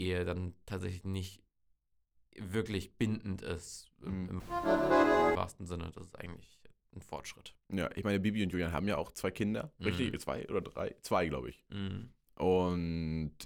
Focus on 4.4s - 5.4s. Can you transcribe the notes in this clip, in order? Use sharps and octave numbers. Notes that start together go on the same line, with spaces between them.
F4
F#3 A3 D4 E4
D3 F#3
D4 E4 F#4 G#4 B4 C5
E2 G#4